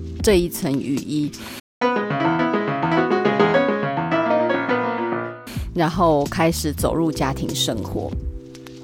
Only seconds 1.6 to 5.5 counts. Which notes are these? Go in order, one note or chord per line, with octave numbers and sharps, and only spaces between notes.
B3 B4
G#3
C#3
E2 E4
B3 E4
G#3
C#3
E2
E4
B3 F#4
G#3 F#4
C#3 G#3 G#4
E2 G#3 G#4
B3 C#4 C#5
G#3
C#3
E2
A#1 E4 E5
A#3 D#4 D#5
A#2
A#1 C#4 C#5
A#1 B3 B4
A#3
A#2
A#1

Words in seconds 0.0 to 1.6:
这一层雨衣，